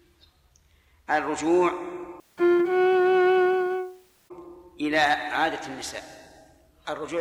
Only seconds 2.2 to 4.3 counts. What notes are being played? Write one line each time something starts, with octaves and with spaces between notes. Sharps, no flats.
F4
F#4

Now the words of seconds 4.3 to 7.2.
إلى عادة النساء. الرجوع